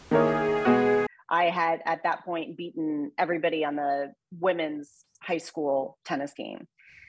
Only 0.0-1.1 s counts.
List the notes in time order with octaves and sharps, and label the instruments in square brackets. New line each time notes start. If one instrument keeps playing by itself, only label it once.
[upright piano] D#3 A#3 E4 A#4 C#5 [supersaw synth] G#4
[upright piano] B2 G#3 B3 F#4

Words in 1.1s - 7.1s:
I had at that point beaten everybody on the women's high school tennis game.